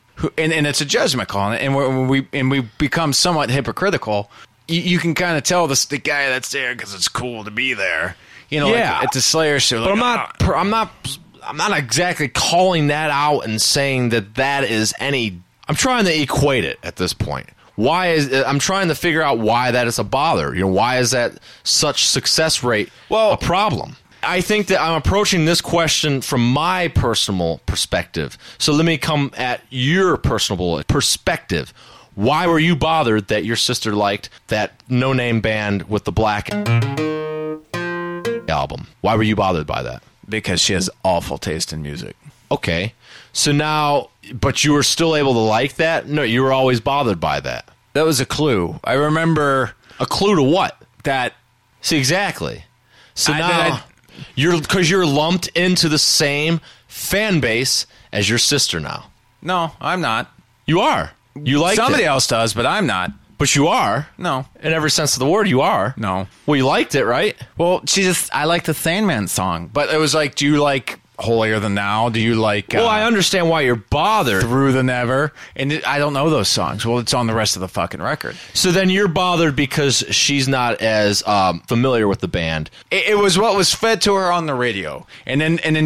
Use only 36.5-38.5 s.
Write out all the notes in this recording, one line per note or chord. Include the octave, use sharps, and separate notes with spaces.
G#3
A#2
C#3
D#3
F3
A#3